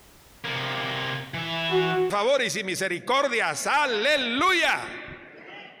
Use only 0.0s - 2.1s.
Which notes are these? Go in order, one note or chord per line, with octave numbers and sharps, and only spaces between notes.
C3 A#3
E3 E5
F#4